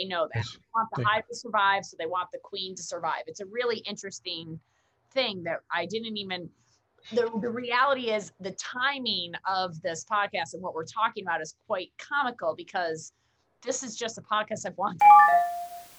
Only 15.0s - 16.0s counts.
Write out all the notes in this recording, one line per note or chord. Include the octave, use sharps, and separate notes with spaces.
G#5
D6
A6
F5